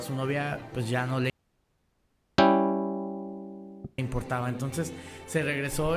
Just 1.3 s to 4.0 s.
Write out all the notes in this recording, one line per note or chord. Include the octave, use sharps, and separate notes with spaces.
G3 C#4 E4 G5